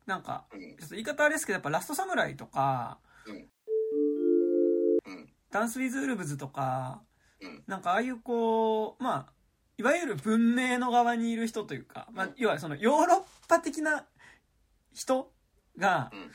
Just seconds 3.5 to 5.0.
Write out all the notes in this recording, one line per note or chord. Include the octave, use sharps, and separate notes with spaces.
A4
D4
F4
C5
A4